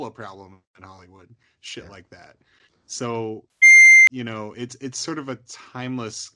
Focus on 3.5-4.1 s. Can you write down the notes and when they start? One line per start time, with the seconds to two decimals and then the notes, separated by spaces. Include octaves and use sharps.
3.62 C7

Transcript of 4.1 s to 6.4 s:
you know, it's it's sort of a timeless